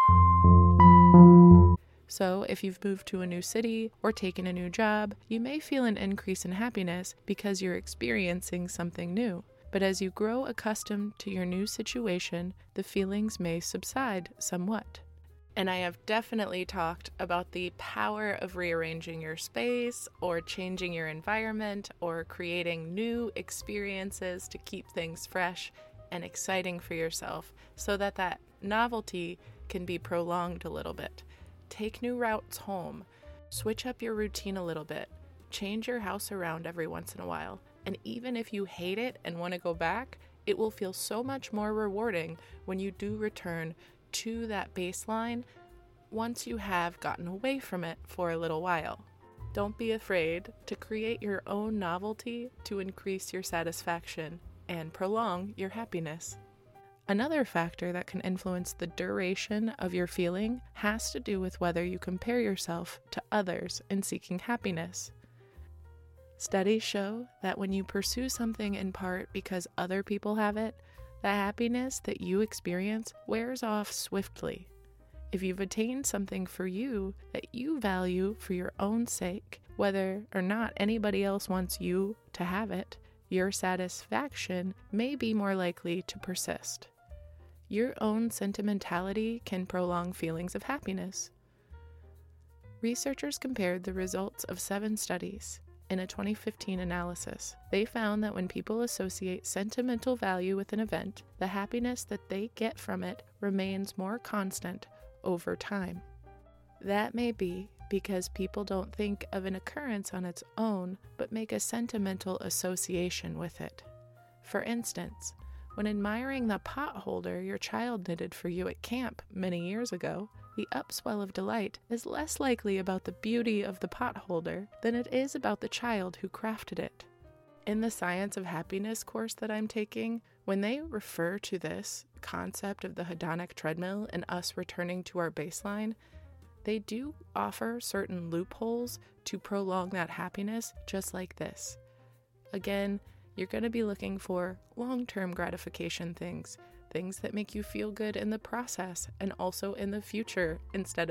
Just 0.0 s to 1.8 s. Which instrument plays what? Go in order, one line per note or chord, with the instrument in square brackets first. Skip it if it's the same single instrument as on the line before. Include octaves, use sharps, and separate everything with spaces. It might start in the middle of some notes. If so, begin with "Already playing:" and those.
Already playing: [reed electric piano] C6
F2
F2
F3 B5
F3
F2